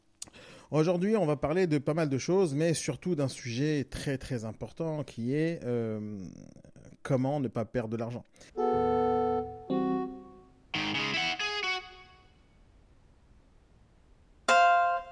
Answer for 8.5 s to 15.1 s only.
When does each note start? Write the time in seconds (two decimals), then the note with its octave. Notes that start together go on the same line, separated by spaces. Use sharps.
8.57 B3 F#4 G#4 A4
8.73 D#2 A2
9.70 E3 G3 C4 F#4
10.75 G#2 D#3
10.95 C#3 G#3
11.14 E4 F#5
11.40 G#4
11.64 F#4
14.48 C5 F5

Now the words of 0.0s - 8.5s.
Aujourd'hui, on va parler de pas mal de choses, mais surtout d'un sujet très très important qui est comment ne pas perdre de l'argent.